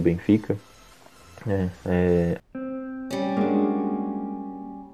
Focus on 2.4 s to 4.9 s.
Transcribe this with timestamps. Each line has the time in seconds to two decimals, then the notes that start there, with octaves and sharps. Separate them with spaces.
2.55 C4
3.10 G3 C#4
3.37 G#3 A#3 D4 F#4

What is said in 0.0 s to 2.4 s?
Benfica. É, é,